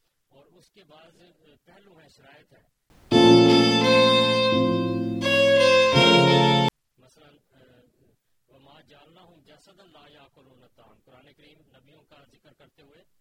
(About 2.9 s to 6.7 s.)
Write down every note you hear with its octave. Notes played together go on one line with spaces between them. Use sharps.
A#2 F3 A3 C#4 F4 A4
A4
C5
A2 F3 C4
C#5
C5
C#3 F3 A3 A#4
A4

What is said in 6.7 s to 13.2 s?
مثلا وما جالنا ہوں جسد لا یا تام قرآن کریم نبیوں کا ذکر کرتے ہوئے